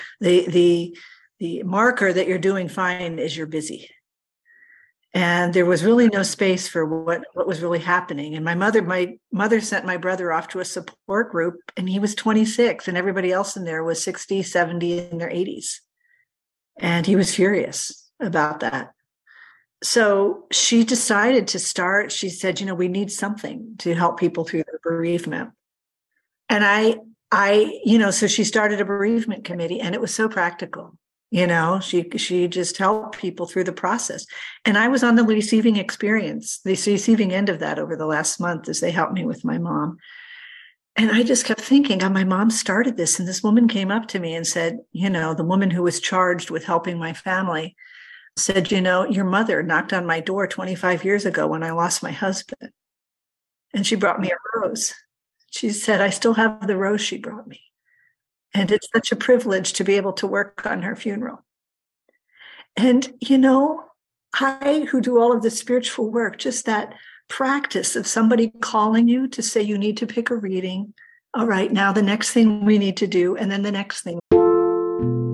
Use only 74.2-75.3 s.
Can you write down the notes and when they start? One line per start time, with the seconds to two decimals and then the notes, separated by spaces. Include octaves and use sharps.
74.32 F4 A4
74.99 B2 G#3 B3